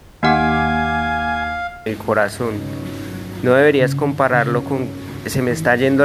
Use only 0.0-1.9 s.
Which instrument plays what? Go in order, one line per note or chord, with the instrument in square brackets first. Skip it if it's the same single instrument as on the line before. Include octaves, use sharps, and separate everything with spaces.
[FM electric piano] D#2 D#3 D6 [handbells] A#3 G4 F#5 [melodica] F5 [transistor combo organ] G#5